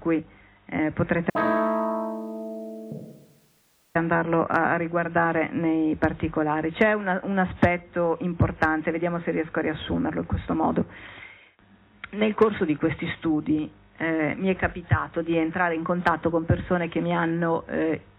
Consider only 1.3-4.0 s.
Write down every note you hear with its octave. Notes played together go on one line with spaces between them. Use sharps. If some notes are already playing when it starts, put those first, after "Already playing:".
A3 D#4 E4